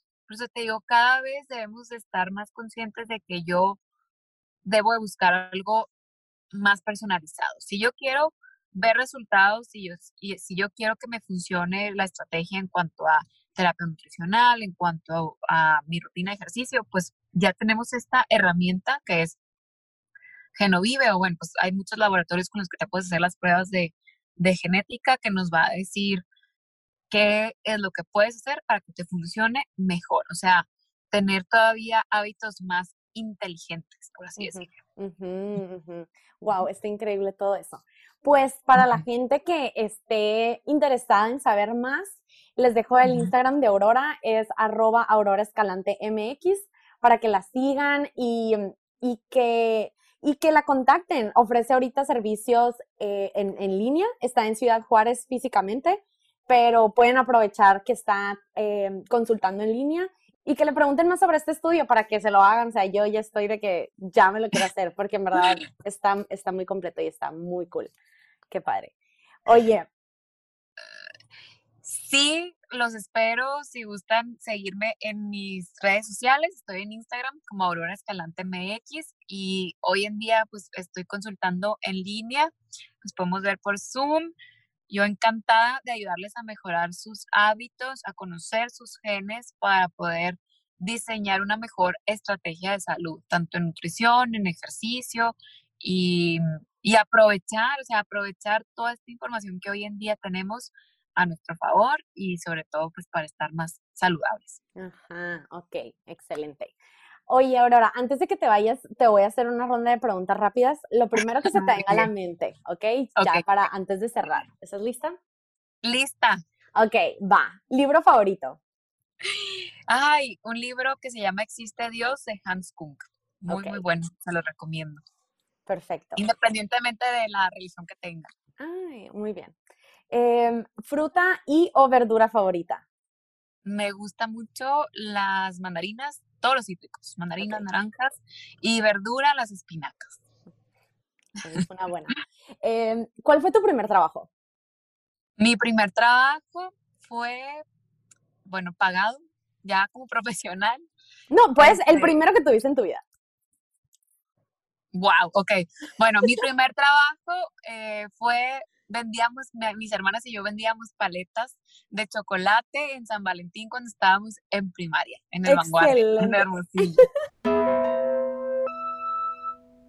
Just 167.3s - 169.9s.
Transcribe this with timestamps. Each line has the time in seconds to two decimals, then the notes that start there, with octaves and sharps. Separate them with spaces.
167.45 B3 G#4 E5
167.66 C5
167.84 A#5
168.67 E6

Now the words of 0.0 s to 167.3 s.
Por eso te digo, cada vez debemos de estar más conscientes de que yo debo de buscar algo más personalizado. Si yo quiero ver resultados y, yo, y si yo quiero que me funcione la estrategia en cuanto a terapia nutricional, en cuanto a mi rutina de ejercicio, pues ya tenemos esta herramienta que es Genovive o bueno, pues hay muchos laboratorios con los que te puedes hacer las pruebas de, de genética que nos va a decir qué es lo que puedes hacer para que te funcione mejor, o sea, tener todavía hábitos más inteligentes, por así decirlo. Wow, está increíble todo eso. Pues para la gente que esté interesada en saber más, les dejo el Instagram de Aurora, es arroba Aurora Escalante MX, para que la sigan y, que, y que la contacten. Ofrece ahorita servicios eh, en, línea, está en Ciudad Juárez físicamente, pero pueden aprovechar que está eh, consultando en línea y que le pregunten más sobre este estudio para que se lo hagan. O sea, yo ya estoy de que ya me lo quiero hacer porque en verdad está, está muy completo y está muy cool. Qué padre. Oye. Sí, los espero. Si gustan seguirme en mis redes sociales, estoy en Instagram como Aurora Escalante MX y hoy en día pues estoy consultando en línea. Nos podemos ver por Zoom. Yo encantada de ayudarles a mejorar sus hábitos, a conocer sus genes para poder diseñar una mejor estrategia de salud, tanto en nutrición, en ejercicio y, aprovechar, o sea, aprovechar toda esta información que hoy en día tenemos a nuestro favor y sobre todo pues para estar más saludables. Ajá, ok, excelente. Oye, Aurora, antes de que te vayas, te voy a hacer una ronda de preguntas rápidas. Lo primero que se te venga a la mente, ¿ok? Ya para antes de cerrar. ¿Estás lista? Lista. Ok, va. ¿Libro favorito? Ay, un libro que se llama Existe Dios de Hans Kung. Muy, muy bueno, se lo recomiendo. Perfecto. Independientemente de la religión que tenga. Ay, muy bien. Em, ¿Fruta y o verdura favorita? Me gusta mucho las mandarinas, todos los cítricos, mandarinas, naranjas y verdura, las espinacas. Es una buena. Em, ¿Cuál fue tu primer trabajo? Mi primer trabajo fue, bueno, pagado, ya como profesional. No, pues el este primero que tuviste en tu vida. Wow, ok. Bueno, mi primer trabajo eh, fue, vendíamos, mis hermanas y yo vendíamos paletas de chocolate en San Valentín cuando estábamos en primaria, en el Vanguardia, en Hermosillo.